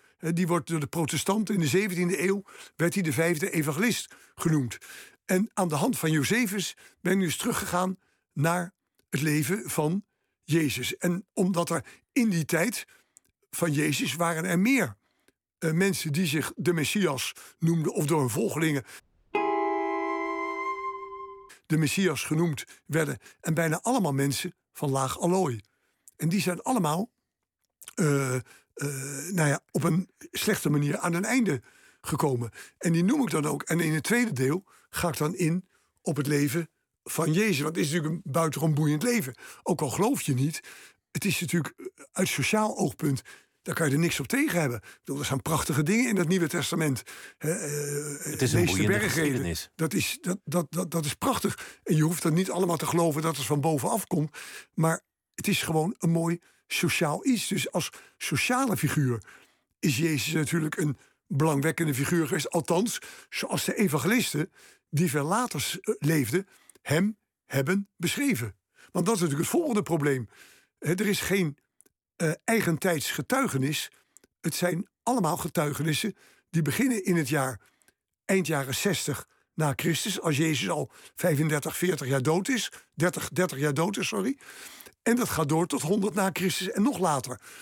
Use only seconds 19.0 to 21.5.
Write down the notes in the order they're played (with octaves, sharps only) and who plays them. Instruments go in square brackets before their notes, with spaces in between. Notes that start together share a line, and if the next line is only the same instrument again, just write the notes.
[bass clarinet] E4 [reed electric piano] G4 [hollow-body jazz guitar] G#4 [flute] C6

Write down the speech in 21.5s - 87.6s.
de Messias genoemd werden. En bijna allemaal mensen van laag allooi. En die zijn allemaal eh, eh, nou ja, op een slechte manier aan een einde gekomen. En die noem ik dan ook. En in het tweede deel ga ik dan in op het leven van Jezus. Want het is natuurlijk een buitengewoon boeiend leven. Ook al geloof je niet. Het is natuurlijk eh, uit sociaal oogpunt. Daar kan je er niks op tegen hebben. Er zijn prachtige dingen in het Nieuwe Testament. Eh, Het is een boeiende geschiedenis. Dat is, dat, dat, dat, dat is prachtig. En je hoeft er niet allemaal te geloven dat het van bovenaf komt. Maar het is gewoon een mooi sociaal iets. Dus als sociale figuur is Jezus natuurlijk een belangwekkende figuur geweest. Althans, zoals de evangelisten, die veel later eh, leefden, hem hebben beschreven. Want dat is natuurlijk het volgende probleem. Er is geen eh, eigentijds getuigenis. Het zijn allemaal getuigenissen die beginnen in het jaar eind jaren 60 na Christus, als Jezus al 35, 40 jaar dood is, 30, 30 jaar dood is, sorry. En dat gaat door tot 100 na Christus en nog later.